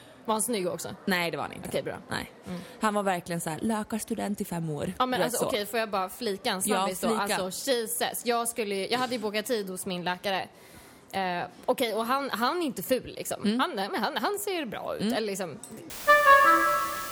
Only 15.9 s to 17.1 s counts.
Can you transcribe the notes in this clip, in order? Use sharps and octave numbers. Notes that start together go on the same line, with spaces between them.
D5
C#5
E4